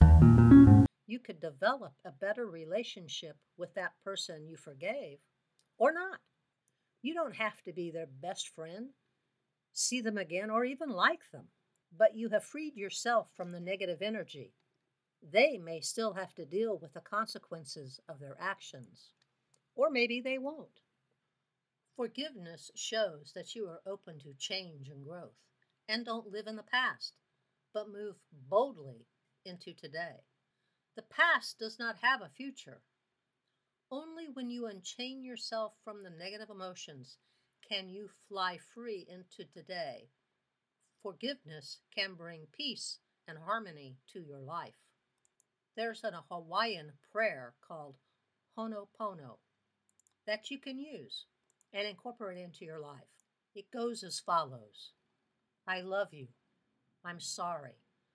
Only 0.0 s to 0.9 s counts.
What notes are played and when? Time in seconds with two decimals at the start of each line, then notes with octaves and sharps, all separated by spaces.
0.01 D#2
0.22 A#2
0.38 A#2
0.51 C#4
0.67 G#2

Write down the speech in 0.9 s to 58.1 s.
you could develop a better relationship with that person you forgave or not. You don't have to be their best friend, see them again, or even like them, but you have freed yourself from the negative energy. They may still have to deal with the consequences of their actions, or maybe they won't. Forgiveness shows that you are open to change and growth and don't live in the past, but move boldly into today. The past does not have a future. Only when you unchain yourself from the negative emotions can you fly free into today. Forgiveness can bring peace and harmony to your life. There's a Hawaiian prayer called Honopono that you can use and incorporate into your life. It goes as follows I love you. I'm sorry.